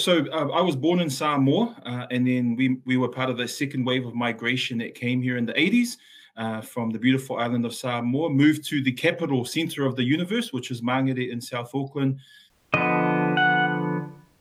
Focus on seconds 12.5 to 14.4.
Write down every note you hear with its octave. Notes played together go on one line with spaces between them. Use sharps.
D3 F3 B3 D#5
F#5